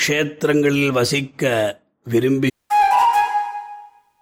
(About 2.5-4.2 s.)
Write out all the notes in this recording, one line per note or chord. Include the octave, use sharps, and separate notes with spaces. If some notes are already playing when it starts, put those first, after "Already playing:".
G#5
G5
B5
A#5
G#5